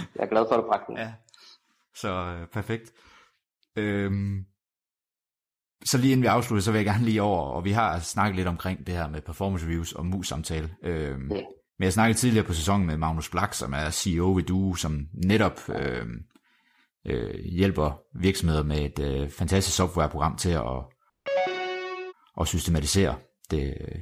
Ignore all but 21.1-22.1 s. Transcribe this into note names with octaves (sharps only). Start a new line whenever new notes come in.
C#5
F#5
F#4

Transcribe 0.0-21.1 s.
jeg er glad for, at du bragte det. Ja. Så øh, perfekt. Øhm, så lige inden vi afslutter, så vil jeg gerne lige over, og vi har snakket lidt omkring det her med performance reviews og mus-samtale. Øhm, Ja. Men jeg snakkede tidligere på sæsonen med Magnus Black, som er CEO ved Duo, som netop øh, øh, hjælper virksomheder med et øh, fantastisk softwareprogram til at,